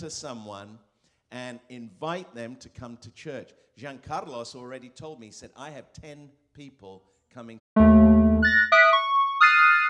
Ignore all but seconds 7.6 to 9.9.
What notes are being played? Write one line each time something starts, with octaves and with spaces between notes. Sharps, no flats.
D#2 A3
F#6 A6 A#6
E5 D#6 F#6 B6 D7
C#6
D#6 F6 F#6 A6 C7 D#7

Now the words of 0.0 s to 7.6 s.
to someone and invite them to come to church. Giancarlos already told me, he said, I have 10 people coming